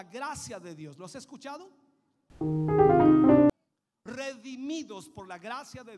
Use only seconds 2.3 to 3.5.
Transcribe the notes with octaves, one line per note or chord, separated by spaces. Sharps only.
D#3
G#4
G4
C3 F4
D#4
C4
C3 D4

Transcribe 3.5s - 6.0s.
Redimidos por la gracia de